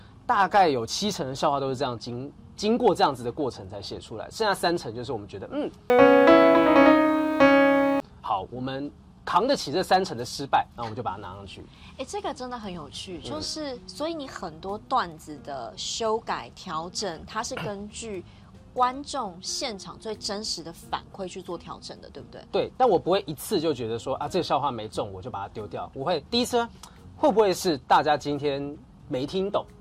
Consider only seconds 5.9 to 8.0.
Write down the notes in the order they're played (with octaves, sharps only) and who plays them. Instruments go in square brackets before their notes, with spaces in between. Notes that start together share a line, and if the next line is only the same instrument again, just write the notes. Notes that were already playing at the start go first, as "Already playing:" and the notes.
Already playing: [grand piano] B3
C#4
E4
E4
D#4
C#4
D#4
C#4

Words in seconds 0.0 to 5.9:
大概有七成的笑话都是这样经经过这样子的过程才写出来，剩下三成就是我们觉得嗯